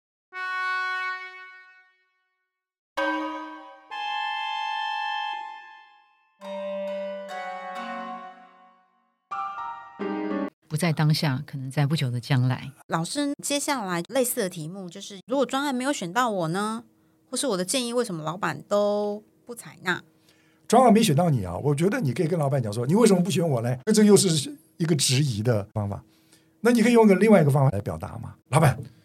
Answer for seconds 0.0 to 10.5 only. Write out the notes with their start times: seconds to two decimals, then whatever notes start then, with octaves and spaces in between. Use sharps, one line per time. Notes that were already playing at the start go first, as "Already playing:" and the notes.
0.34 F#4
2.97 D#4 C#5 G5 B5
3.91 G#5 A5 C6
6.41 G3 C5 A#5
6.87 B4
7.29 F#3 G4 F#5 G#5
7.75 A#3 C4 F#4 C#5
9.31 G5 D6 E6 F6
9.58 A#5
9.99 G3 G#3 D#4 G4
10.30 G3 C#4 D4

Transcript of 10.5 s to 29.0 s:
不在当下，可能在不久的将来。老师，接下来类似的题目就是，如果专案没有选到我呢，或是我的建议，为什么老板都不采纳？专案没选到你啊，我觉得你可以跟老板讲说，你为什么不选我呢？这又是一个质疑的方法。那你可以用个另外一个方法来表达吗，老板，